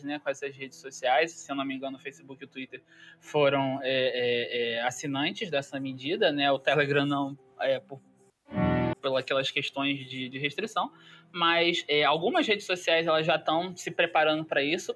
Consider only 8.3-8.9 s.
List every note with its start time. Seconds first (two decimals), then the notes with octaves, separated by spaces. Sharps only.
8.52 E2 B2 F#3 D4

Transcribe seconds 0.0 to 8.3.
né, com essas redes sociais, se eu não me engano, o Facebook e o Twitter foram é, é, é assinantes dessa medida, né, o Telegram não, é, por